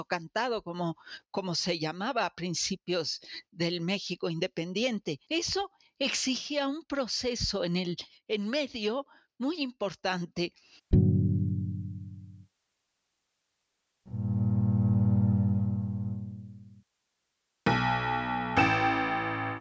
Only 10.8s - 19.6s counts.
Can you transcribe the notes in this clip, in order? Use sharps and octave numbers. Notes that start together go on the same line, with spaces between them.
G2 A#2 D3 F#3
G2 A#2
B1
A1 G5 E7